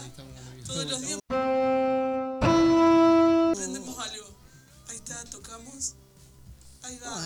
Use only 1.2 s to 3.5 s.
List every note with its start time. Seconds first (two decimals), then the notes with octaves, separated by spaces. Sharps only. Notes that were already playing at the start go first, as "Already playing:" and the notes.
1.30 C4
2.41 E4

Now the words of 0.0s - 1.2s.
Ahí con. Todos los días Oh.